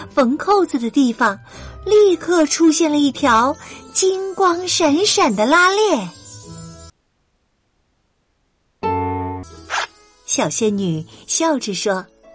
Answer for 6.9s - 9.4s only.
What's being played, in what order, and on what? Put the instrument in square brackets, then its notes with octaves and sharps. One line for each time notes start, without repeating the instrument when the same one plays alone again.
[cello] F#2 [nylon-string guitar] A4 A5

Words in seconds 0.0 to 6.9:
缝扣子的地方，立刻出现了一条金光闪闪的拉链。